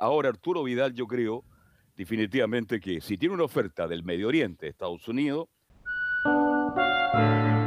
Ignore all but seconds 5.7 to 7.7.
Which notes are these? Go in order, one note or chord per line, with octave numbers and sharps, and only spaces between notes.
F#6
B3 D4
F#4 C#5 F5
A2 D3 F5 E6